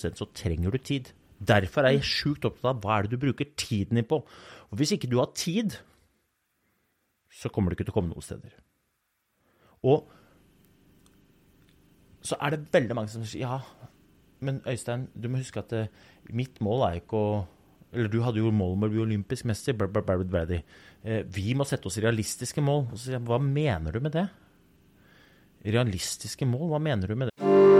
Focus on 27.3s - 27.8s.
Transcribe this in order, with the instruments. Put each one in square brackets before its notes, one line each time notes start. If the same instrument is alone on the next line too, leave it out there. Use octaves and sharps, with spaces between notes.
[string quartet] D3 G3 D4 F4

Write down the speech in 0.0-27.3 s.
stedet, så trenger du tid. Derfor er jeg sjukt opptatt av hva er det du bruker tiden din på. Og hvis ikke du har tid, så kommer du ikke til å komme noen steder. Og så er det veldig mange som sier ja, men Øystein, du må huske at eh, mitt mål er ikke å Eller du hadde jo mål om å bli olympisk mester. Blah, blah, blah. Eh, vi må sette oss realistiske mål. Og så hva mener du med det? Realistiske mål, hva mener du med